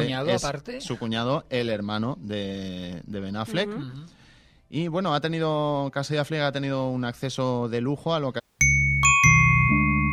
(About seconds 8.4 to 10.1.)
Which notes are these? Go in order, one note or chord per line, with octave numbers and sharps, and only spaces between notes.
C#2 C#7
C#6 D#7
E1 B1 D#3 C7
D2 G#3 D4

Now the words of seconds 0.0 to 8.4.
cuñado, es aparte. Su cuñado, el hermano de, de Ben Affleck. Ujú. Y bueno, ha tenido, Casey Affleck ha tenido un acceso de lujo a lo que